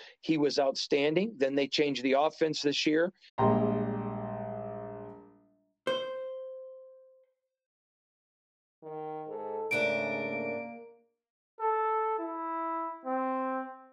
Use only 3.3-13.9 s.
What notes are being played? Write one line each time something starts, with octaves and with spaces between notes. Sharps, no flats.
A#1 G3 G#3 G5 A#5 C6
C5
D#3
G#2 A4
G#2 C#3 G#3 A3 D4 A#4 D7
A#3
A4
E4
C4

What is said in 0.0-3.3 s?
He was outstanding. Then they changed the offense this year.